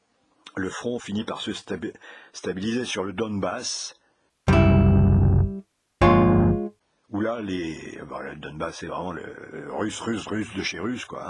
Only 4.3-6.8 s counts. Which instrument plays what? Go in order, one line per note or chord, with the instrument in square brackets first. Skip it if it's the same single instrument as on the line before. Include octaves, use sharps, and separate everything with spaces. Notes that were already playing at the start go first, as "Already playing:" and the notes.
[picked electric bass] F#1 C2 F#2 [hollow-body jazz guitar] G3 E4
[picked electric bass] G1 F3 A#3 [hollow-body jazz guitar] G#3 F4 C#5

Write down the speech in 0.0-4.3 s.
le front finit par se stabiliser sur le Donbass,